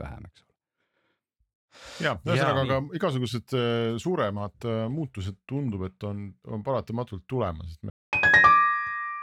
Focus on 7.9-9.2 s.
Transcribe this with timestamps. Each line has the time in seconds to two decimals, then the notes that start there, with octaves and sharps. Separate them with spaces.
8.13 D#7
8.23 G#6
8.34 A#6
8.44 D6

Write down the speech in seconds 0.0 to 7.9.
vähem, eks ole ja ühesõnaga, aga igasugused äh, suuremad äh, muutused tundub, et on, on paratamatult tulemas, et